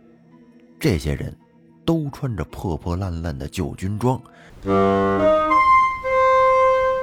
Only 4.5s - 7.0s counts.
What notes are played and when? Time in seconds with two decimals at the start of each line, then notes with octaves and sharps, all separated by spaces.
4.66 G2
5.18 D#4
5.50 C6
6.05 C5